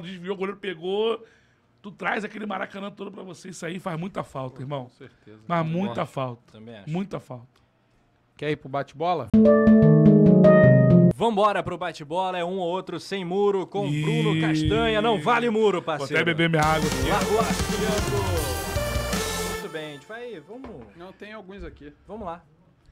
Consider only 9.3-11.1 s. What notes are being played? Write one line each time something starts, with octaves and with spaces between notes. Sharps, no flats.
A3
D5
A3
D#3
G#3
F#3
D#5
C3
F3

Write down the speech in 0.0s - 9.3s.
desviou, o goleiro pegou. Tu traz aquele Maracanã todo pra você. Isso aí faz muita falta, irmão. Com certeza. Mas muita falta. Também acho. Muita falta. Quer ir pro bate-bola?